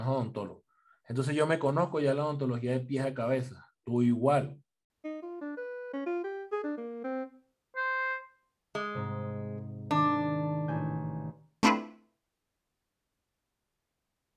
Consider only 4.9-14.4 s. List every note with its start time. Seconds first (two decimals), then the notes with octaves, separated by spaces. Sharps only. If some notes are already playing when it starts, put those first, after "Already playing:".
5.04 D#4
5.22 F4
5.41 D4
5.57 B4
5.93 C#4
6.06 F4
6.24 G4
6.52 G#4
6.64 D4
6.77 A#3
7.04 C4
7.76 C5
8.75 G#3
8.94 G#2 C3
9.91 D#3 D4
10.68 A1 G#5 G6
11.63 A3 C4 D4 E4 F4 B4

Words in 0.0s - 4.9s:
a odontólogos. Entonces yo me conozco ya la odontología de pies a cabeza. Tú igual.